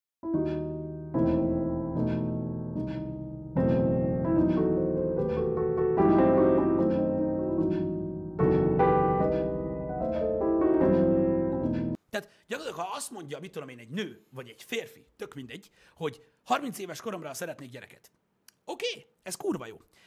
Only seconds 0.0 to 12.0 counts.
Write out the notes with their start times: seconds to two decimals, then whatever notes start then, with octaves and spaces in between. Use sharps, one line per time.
0.23 E4
0.33 D#2 D#3 G3 D#4 F#4
1.14 E1 D#2 D#3 A3 C4 E4
1.95 E2 B2 A3 D#4
2.75 C2 C3 D#3 D#4
3.55 F#1 E2 B2 A3 C4
4.25 E4
4.36 E2 D#3 F#3 D#4
4.57 F#4 A4
4.77 A4 C5
4.97 A4 C5
5.16 E1 D#2 D#3 A3 G4 B4
5.29 B4
5.37 F#4 A4
5.57 F#4 A4
5.77 F#4 A4
5.97 A1 G2 F#3 A3 E4 G4
6.08 D#4
6.17 C4 E4
6.34 G4
6.37 D#4 F#4
6.58 C4 E4
6.78 F#2 D#3 A3 C4
6.98 D#4
7.19 D#4
7.38 F#4
7.48 E4
7.58 A1 G2 D#3 F#3 D#4 F#4
8.39 F#1 E2 D#3 F#4 A4
8.79 G4 B4
9.20 C2 C3 D#3 G3 B4 D#5
9.89 F#5
10.00 D#2 D#3 A3 C5 E5
10.15 D#5
10.20 A4 C5
10.40 E4 G4
10.61 D#4 F#4
10.74 D#4
10.80 A1 G2 F#3 C4 E4
11.53 C4
11.61 E2 B2 A3 D#4